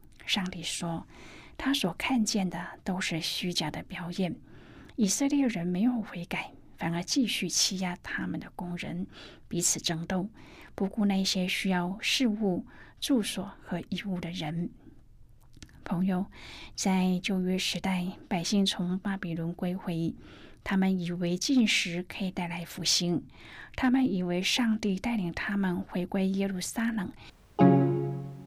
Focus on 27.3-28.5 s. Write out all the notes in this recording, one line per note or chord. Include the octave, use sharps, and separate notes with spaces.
C#3 F#3 C#4 F4 G#4